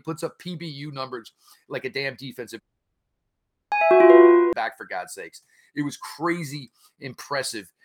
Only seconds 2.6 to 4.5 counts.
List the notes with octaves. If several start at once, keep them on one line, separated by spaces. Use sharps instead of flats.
G#5
E5
F#4
F4
B4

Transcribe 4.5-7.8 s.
back, for God's sakes. It was crazy impressive